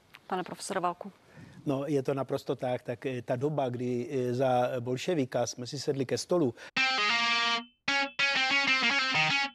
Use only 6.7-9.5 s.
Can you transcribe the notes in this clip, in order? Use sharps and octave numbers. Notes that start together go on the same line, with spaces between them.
C4
G#3
A#3
C#4
C#4
C4
C#4
C4
A#3
C#4
C4
D#3
C#4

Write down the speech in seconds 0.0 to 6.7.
Pane profesore Valku. No, je to naprosto tak. Tak eh, ta doba, kdy za bolševika jsme si sedli ke stolu,